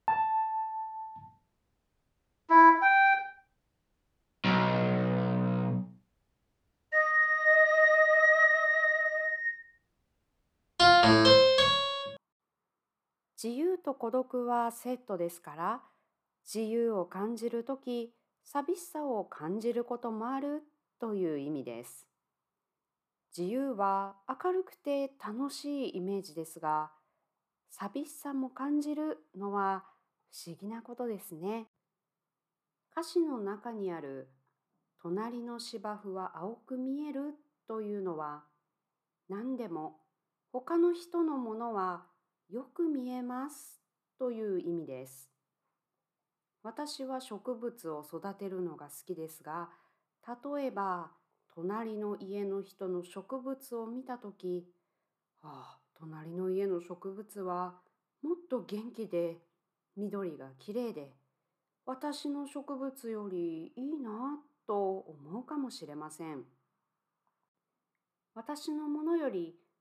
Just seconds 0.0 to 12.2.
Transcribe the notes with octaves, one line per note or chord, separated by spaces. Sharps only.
A5
E4
G5
B1
D#5 A#6
F4
A2
C5
C#5